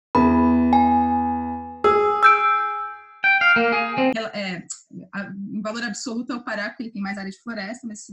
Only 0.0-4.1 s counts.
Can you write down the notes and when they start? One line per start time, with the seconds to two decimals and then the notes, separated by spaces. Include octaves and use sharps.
0.15 E2 B5
0.73 G#5
1.84 G#4 E6
2.23 E6 G6 D7
3.24 G5
3.41 F5
3.56 A#3
3.72 G#4
3.98 C4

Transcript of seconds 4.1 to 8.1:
é, em valor absoluto é o Pará, porque ele tem mais área de floresta, mas se